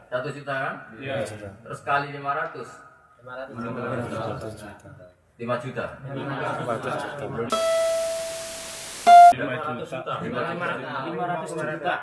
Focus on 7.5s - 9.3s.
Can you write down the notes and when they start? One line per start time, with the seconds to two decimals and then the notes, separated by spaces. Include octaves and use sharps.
7.52 E5
9.07 F5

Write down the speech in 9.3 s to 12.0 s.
juta. Lima ratus juta.